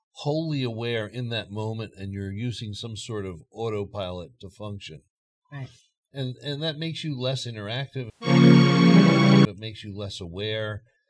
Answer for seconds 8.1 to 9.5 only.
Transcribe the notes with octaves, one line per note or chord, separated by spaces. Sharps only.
C#3 F3 A#3 C#6
C#3 E3 G3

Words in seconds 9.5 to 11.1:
It makes you less aware.